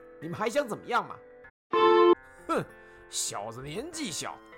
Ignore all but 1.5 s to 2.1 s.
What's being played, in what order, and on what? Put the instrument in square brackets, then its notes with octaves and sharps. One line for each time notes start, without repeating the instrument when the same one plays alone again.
[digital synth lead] F4 [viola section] A4